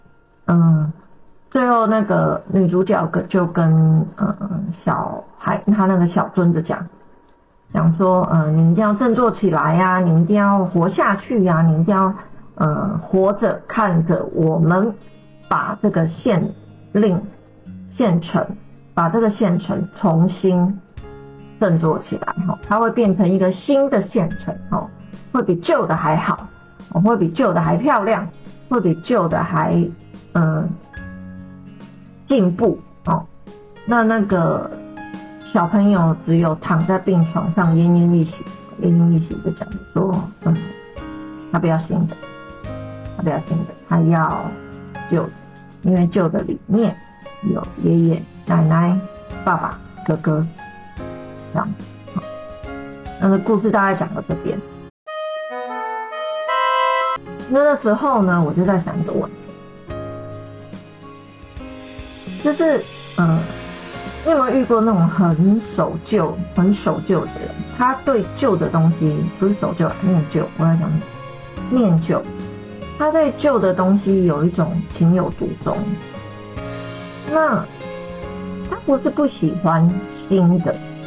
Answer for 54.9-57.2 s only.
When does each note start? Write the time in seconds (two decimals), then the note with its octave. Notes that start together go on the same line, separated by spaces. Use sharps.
55.07 D#5
55.50 B3
55.69 A4
56.11 D#5
56.48 C5 E5 B5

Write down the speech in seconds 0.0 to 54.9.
嗯，最后那个女主角跟就跟嗯小孩他那个小孙子讲，讲说，嗯，你一定要振作起来呀，你一定要活下去呀，你一定要嗯活着看着我们。把这个县令、县城，把这个县城重新振作起来，哈，它会变成一个新的县城，哦，会比旧的还好，哦会比旧的还漂亮，会比旧的还嗯进步，哦，那那个小朋友只有躺在病床上奄奄一息，奄奄一息的讲说，嗯，他不要新的，他不要新的，他要。旧，因为旧的里面有爷爷奶奶、爸爸、哥哥，这样子。那个故事大概讲到这边。